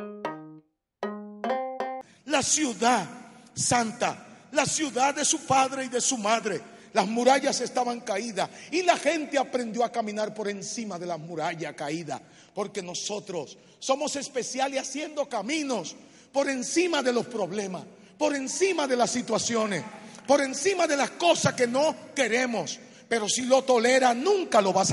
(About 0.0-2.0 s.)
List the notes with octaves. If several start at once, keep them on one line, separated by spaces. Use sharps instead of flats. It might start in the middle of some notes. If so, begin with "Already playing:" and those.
Already playing: G#3
D#3
G#3
A#3
C4
C4